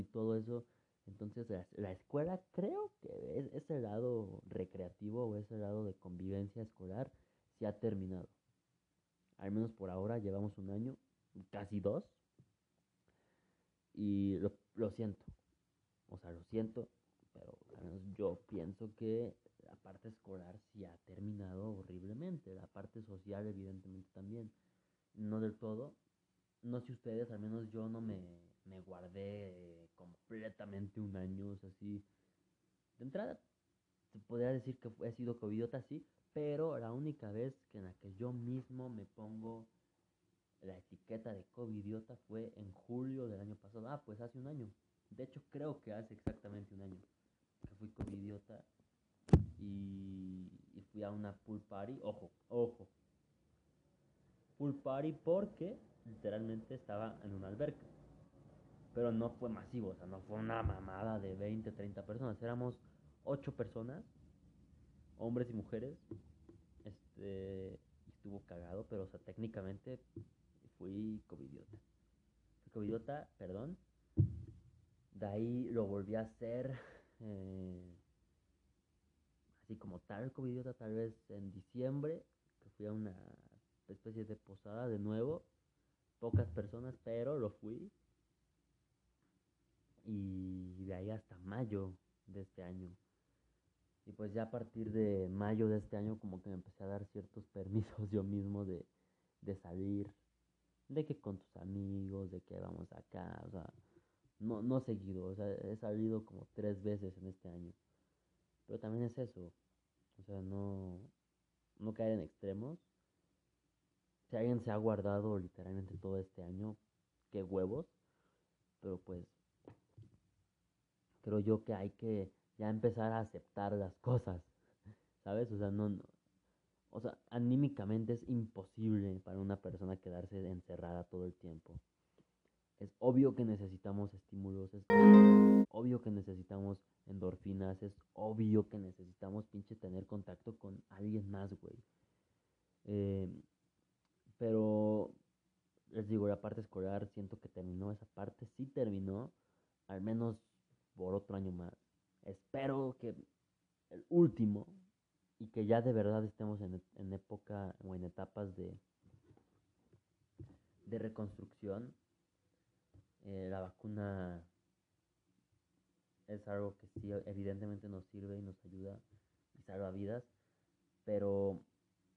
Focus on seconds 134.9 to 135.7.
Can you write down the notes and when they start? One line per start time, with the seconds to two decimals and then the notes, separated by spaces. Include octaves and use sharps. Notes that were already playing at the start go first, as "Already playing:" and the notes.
Already playing: G#2 F4 A#4
134.99 G#3 C4 D#4
135.13 C5